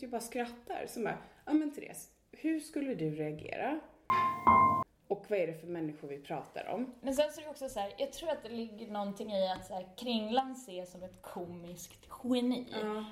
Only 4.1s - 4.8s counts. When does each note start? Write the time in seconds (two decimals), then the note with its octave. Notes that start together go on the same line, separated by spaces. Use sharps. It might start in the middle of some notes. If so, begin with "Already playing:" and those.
Already playing: C6
4.47 C6